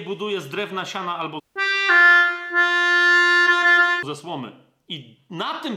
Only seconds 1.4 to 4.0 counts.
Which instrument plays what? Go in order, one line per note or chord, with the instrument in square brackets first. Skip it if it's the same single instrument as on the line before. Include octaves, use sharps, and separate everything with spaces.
[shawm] G4
F4
F4
F4
F4
F4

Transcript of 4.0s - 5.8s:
ze słomy. I na tym